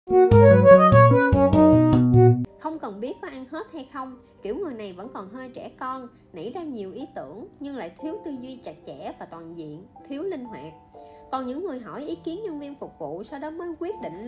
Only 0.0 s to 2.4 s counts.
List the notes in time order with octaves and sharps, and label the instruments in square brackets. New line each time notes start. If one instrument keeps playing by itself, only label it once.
[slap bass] A#3 [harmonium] F#4
[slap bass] G#2 [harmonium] A#4
[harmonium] C#5
[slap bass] F#3 [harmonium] B4
[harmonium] C#5
[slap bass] F#3
[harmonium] D#5
[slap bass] A#2 [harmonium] C#5
[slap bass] C#4 [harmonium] B4
[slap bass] F#2 [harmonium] C#4
[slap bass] F#2 [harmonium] D#4
[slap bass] B2
B2
[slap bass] A#2 [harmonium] F#4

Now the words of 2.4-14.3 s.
Không cần biết có ăn hết hay không. Kiểu người này vẫn còn hơi trẻ con, nảy ra nhiều ý tưởng, nhưng lại thiếu tư duy chặt chẽ và toàn diện, thiếu linh hoạt. Còn những người hỏi ý kiến nhân viên phục vụ, sau đó mới quyết định